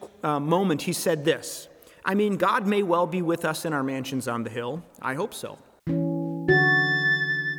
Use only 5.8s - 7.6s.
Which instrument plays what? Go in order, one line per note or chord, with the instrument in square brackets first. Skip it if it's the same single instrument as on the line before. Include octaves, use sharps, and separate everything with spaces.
[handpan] E3 C#4
[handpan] D3 F#4 [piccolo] A6